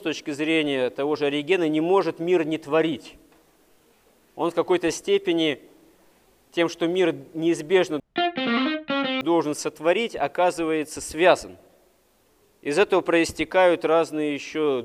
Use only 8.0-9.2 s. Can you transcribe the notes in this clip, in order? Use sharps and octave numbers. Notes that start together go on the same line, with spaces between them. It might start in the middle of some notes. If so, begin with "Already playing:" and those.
F4
C4
A#3
C4
D#4
C#4
C4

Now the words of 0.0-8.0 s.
точки зрения того же Оригена, не может мир не творить. Он в какой-то степени тем, что мир неизбежно